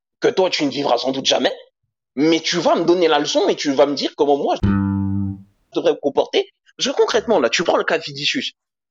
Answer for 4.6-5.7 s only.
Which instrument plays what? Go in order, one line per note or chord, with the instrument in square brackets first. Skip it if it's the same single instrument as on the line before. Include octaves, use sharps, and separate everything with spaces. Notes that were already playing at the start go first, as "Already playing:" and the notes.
[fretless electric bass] G2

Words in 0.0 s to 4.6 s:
que toi tu ne vivras sans doute jamais, mais tu vas me donner la leçon et tu vas me dire comment moi je